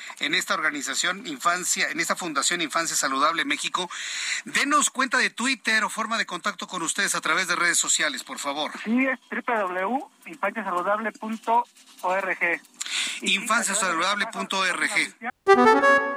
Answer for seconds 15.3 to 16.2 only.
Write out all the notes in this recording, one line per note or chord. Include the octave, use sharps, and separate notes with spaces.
G4
B3
A4
C#4
C#5